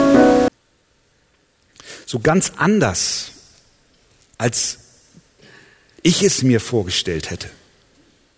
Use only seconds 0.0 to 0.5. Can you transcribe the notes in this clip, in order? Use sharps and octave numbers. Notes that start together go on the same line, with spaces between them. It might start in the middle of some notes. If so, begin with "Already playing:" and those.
Already playing: C#4 E4
B3 D#4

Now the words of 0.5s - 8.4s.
So ganz anders, als ich es mir vorgestellt hätte.